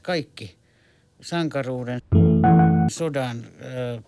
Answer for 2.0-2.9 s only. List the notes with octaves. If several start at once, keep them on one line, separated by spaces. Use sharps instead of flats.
F#2 E3 A3
F#2 E3 A3 F#5
F#5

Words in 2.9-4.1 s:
sodan, äh,